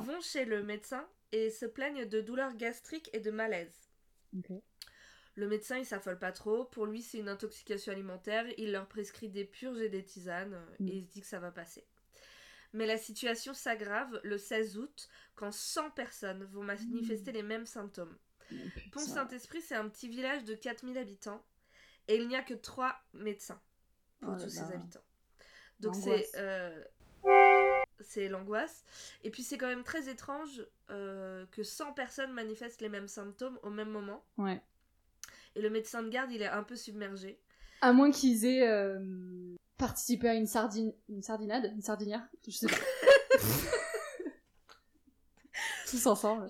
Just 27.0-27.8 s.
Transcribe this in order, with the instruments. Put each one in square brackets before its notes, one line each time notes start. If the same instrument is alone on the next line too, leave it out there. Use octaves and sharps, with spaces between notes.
[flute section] G4 C5 F#5 G5